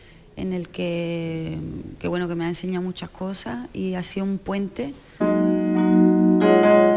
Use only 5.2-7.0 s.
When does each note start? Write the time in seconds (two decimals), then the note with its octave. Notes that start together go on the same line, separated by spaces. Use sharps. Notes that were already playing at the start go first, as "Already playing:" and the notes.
Already playing: F#3 G#3 A#3 D#4 F#4
5.75 F#3 A#3 D#4 F#4
6.40 G#3 F4 G#4 C#5 F#5
6.63 G#3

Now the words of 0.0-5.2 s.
en el que, que, bueno, que me ha enseñado muchas cosas y ha sido un puente